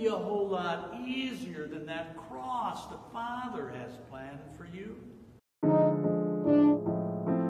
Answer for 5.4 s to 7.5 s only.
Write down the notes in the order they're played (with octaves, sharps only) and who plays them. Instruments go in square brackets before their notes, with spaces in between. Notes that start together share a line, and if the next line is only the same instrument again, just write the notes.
[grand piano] D3 F3 G#3 [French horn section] D#4
[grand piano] D3 F3 G#3
[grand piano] A2 F3 G#3 [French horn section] D4
[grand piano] A2 F3 G#3
F3 A3 C4 E4